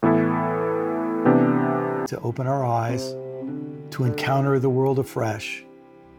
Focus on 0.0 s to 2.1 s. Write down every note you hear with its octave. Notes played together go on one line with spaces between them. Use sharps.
A2 E3 B3 E4 A4
C3 E3 B3 D4 G4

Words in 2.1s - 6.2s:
to open our eyes to encounter the world afresh,